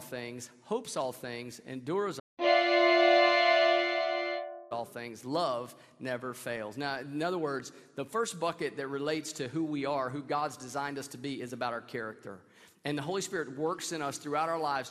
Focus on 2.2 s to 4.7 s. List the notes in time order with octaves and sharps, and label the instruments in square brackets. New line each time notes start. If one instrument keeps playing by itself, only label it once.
[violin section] F4 D5 E5 F#5 C7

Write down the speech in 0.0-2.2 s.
things, hopes all things, endures